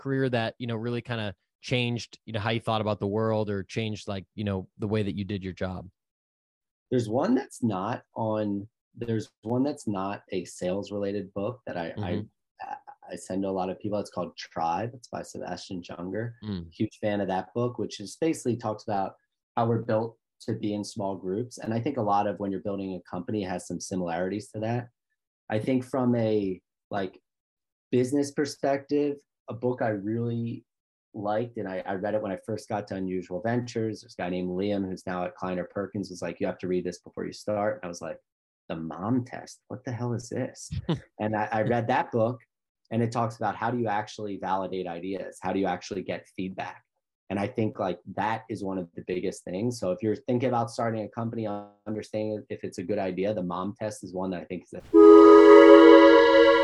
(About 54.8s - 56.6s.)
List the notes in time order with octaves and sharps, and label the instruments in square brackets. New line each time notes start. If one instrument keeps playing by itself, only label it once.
[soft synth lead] E4 [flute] G#4 [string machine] A#4 C#5 B5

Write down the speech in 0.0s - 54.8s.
career that, you know, really kind of changed, you know, how you thought about the world or changed like, you know, the way that you did your job? There's one that's not on, there's one that's not a sales related book that I, mm-hmm. I I send to a lot of people. It's called Tribe. It's by Sebastian Junger. Mm. Huge fan of that book, which is basically talks about how we're built to be in small groups. And I think a lot of when you're building a company has some similarities to that. I think from a like business perspective, a book I really liked, and I, I read it when I first got to Unusual Ventures. There's a guy named Liam who's now at Kleiner Perkins was like, you have to read this before you start. And I was like, the mom test. What the hell is this? and I, I read that book and it talks about how do you actually validate ideas? How do you actually get feedback? And i think like that is one of the biggest things. So if you're thinking about starting a company understanding if it's a good idea the mom test is one that i think has